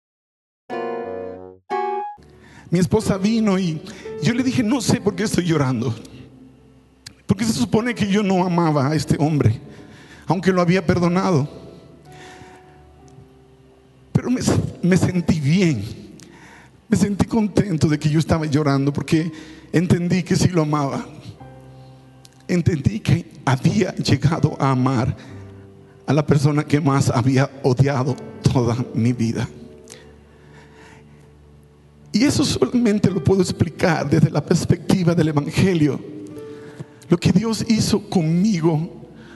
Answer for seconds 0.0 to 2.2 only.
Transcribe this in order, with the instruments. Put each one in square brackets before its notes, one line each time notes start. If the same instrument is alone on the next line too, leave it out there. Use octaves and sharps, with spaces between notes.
[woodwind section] C3 F#3 A#3 [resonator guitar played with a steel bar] B3 F4
[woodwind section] F#2
[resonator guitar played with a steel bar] A#3 F#4 G4 [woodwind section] G#5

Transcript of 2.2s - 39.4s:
Mi esposa vino y yo le dije, no sé por qué estoy llorando. Porque se supone que yo no amaba a este hombre, aunque lo había perdonado. Pero me, sentí bien. Me sentí contento de que yo estaba llorando porque entendí que sí lo amaba. Entendí que había llegado a amar a la persona que más había odiado toda mi vida. Y eso solamente lo puedo explicar desde la perspectiva del Evangelio. Lo que Dios hizo conmigo,